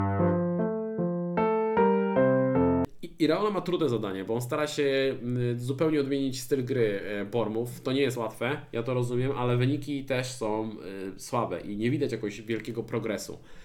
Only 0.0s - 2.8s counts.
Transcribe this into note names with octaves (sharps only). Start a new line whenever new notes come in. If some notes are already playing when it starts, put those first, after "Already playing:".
Already playing: G2
F3
A3
F3
A3 A4
G3 A#4
C3 C5
F2 A4